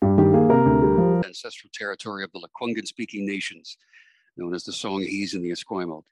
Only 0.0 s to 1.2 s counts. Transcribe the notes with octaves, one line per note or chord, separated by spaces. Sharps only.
G2 G4
D#3 G4
A#3 G#4
C3 A#4
D2
G3
F3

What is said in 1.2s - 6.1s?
ancestral territory of the Lekwungen speaking nations, known as the Songhees and the Esquimalt.